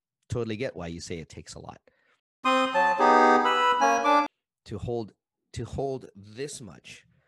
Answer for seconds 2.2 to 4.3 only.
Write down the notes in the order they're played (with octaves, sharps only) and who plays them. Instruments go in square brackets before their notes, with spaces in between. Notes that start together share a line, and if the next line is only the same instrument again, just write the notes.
[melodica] C4 C6 D#6
F#3 A5
B3 D#4 G4 G#4
B4 B5 E6
A#3 C#4 G#5
D4 D6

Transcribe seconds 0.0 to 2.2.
totally get why you say it takes a lot